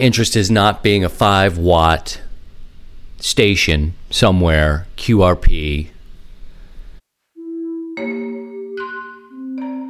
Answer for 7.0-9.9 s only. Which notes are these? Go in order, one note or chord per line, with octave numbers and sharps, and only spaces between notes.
E4
A#3 G4 C#5
C6 F#6
C4
D5 A#5